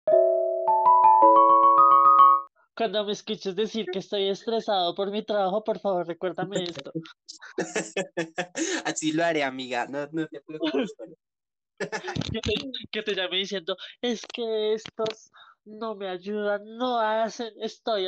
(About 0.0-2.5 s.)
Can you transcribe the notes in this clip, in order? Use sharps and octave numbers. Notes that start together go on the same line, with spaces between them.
D#5
F#4 C#5 E5
A5
B5
A5
E4 A4 C#5 B5
C#6
C#6
C#6
D#6
C#6
D#6
C#6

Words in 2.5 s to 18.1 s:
cuando me escuches decir que estoy estresado por mi trabajo, por favor, recuérdame esto. Así lo haré, amiga. No, no te preocupes. Que te, que te llame diciendo, es que estos no me ayudan, no hacen, estoy